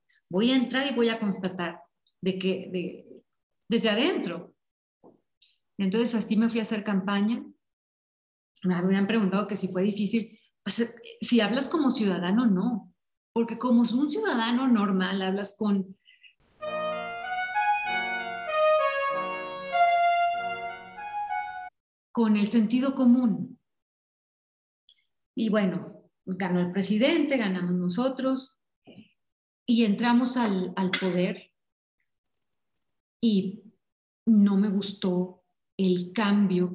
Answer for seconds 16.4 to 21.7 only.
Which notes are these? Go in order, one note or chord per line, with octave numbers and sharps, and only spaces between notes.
A#2 F3 A#3 D#5
F5
F#5
G#5
A#2 F#3 A#3 F#5
F5
D#5
C#5
D#3 F#3 A#3 C#5
F5
A#2 F#3 A#3 F5
F#5
G#5
F#5